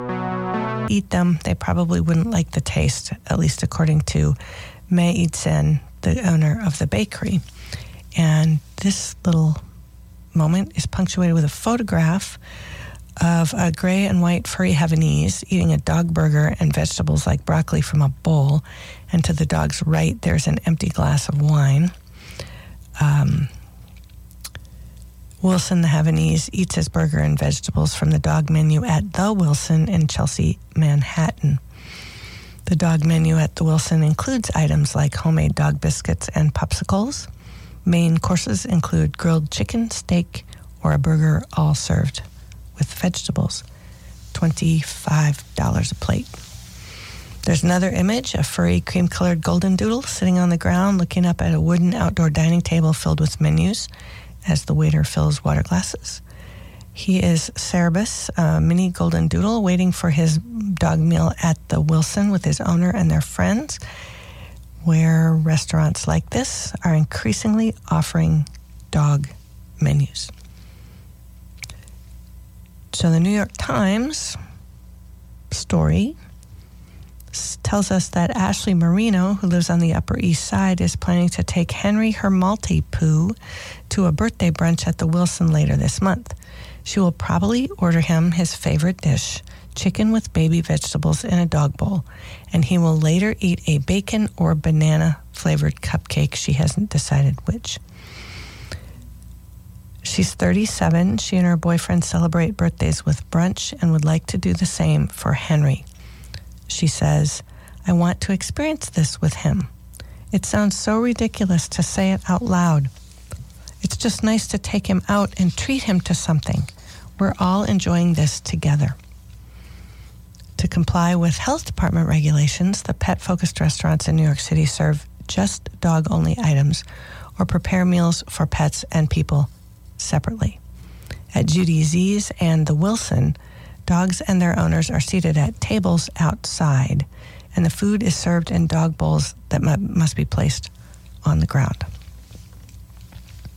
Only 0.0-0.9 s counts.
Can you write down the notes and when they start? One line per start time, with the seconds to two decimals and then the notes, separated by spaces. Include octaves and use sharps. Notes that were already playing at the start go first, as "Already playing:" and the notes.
Already playing: B2
0.09 F#3
0.32 B2
0.54 A3